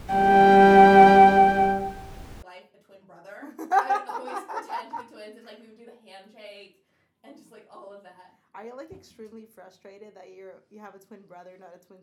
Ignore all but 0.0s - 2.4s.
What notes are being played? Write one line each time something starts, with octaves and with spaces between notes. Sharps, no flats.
G3 G5